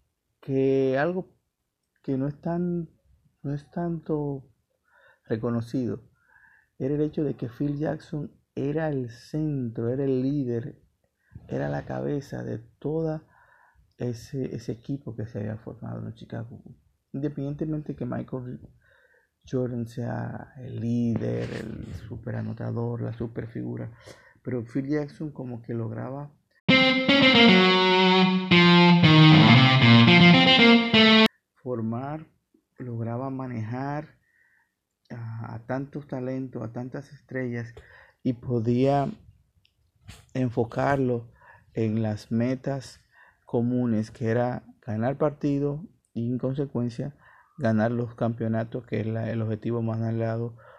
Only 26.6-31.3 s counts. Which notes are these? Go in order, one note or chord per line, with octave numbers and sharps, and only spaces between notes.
C4
C#4
C4
A#3
F#3
F3
D#3
F#2
A2
A#2
C3
A#2
F3
F3
C4
C4
A#3
A3